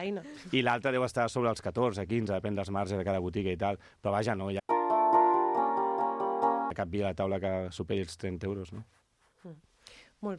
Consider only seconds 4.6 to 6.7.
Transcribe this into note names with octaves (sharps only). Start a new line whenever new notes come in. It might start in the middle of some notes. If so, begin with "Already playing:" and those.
D4 F4 A#4
A3
D4 F4 A#4
G3
A#3 C#4
G3
A#3 C#4
G3
A#3 C#4